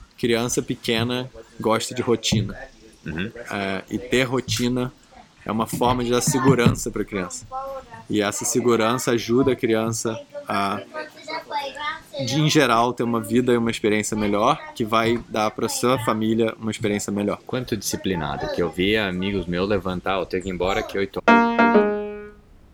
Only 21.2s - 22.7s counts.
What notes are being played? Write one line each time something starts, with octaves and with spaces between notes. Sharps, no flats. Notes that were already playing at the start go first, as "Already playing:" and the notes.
A#3
A#3
G#3